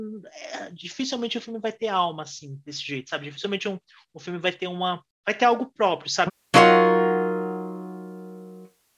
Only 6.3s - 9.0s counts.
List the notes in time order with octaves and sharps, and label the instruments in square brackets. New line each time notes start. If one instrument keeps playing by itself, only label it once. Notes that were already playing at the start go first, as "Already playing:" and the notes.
[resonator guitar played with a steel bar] F#3 D#4 F4 A#4 D5 F#5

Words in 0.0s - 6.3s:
É, dificilmente o filme vai ter alma assim, desse jeito, sabe? Dificilmente um, um filme vai ter uma. Vai ter algo próprio, sabe?